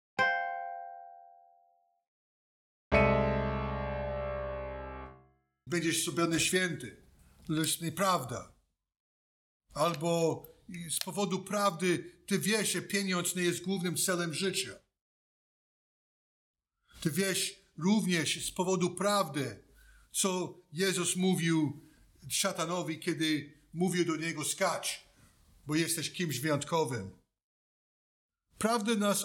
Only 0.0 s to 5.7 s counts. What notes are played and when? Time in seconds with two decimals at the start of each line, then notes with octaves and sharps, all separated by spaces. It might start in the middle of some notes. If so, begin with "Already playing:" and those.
0.19 C5 F5 G5
2.92 C2 G#3 A4 E5 C#7 D#7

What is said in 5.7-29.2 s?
będziesz sobie święty. To jest nieprawda. Albo z powodu prawdy ty wiesz, że pieniądz nie jest głównym celem życia. Ty wiesz również z powodu prawdy, co Jezus mówił szatanowi, kiedy mówił do niego skacz, bo jesteś kimś wyjątkowym. Prawda nas